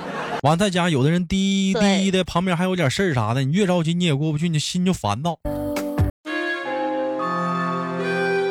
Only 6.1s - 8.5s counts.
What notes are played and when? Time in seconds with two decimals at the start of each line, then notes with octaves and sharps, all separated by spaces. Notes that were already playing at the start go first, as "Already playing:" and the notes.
6.26 D#4 F4 C#5
6.65 C3 C4 D#4 C5 G#5
7.19 F3 A5 C#6 D#6
7.99 G4 B4 G5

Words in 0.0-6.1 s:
完，在家有的人滴滴的，旁边还有点事儿啥的，你越着急你也过不去，你心就烦躁